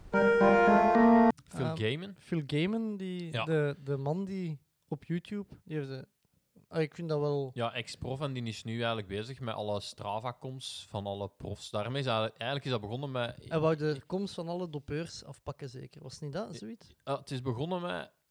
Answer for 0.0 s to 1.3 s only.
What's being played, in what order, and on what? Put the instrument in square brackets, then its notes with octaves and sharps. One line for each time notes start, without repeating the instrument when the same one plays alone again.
[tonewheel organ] G3 [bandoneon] A#4
[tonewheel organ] G3 [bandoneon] F4
[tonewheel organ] G#3 [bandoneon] A3
[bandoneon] A3 [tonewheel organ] A#3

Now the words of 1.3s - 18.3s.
Phil Ehm, Gaiman? Phil Gaiman, die, Ja. de, de man die op YouTube, die heeft de, ah, ik vind dat wel... Ja, ex-prof en die is nu eigenlijk bezig met alle Strava-coms van alle profs. Daarmee is eigenlijk, eigenlijk is dat begonnen met... Hij wou de komst van alle dopeurs afpakken, zeker. Was niet dat, zoiets? Ja, het is begonnen met